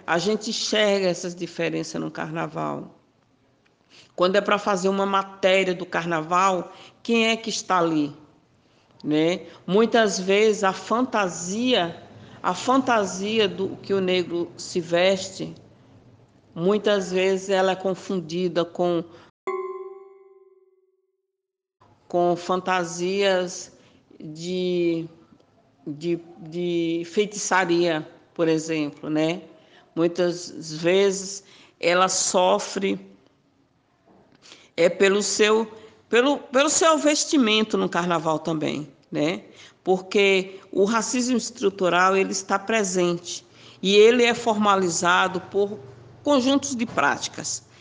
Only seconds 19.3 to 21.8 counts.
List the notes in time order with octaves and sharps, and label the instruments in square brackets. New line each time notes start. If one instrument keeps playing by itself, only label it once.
[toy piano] F#4 G4 G5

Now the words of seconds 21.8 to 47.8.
com fantasias de, de, de feitiçaria, por exemplo, né? Muitas vezes ela sofre é pelo seu pelo, pelo seu vestimento no carnaval também, né? Porque o racismo estrutural ele está presente e ele é formalizado por conjuntos de práticas,